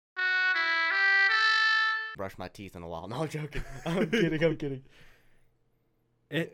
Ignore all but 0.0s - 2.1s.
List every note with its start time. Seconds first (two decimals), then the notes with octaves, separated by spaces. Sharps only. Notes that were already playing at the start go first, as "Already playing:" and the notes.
0.17 F#4
0.55 E4
0.91 G4
1.29 A4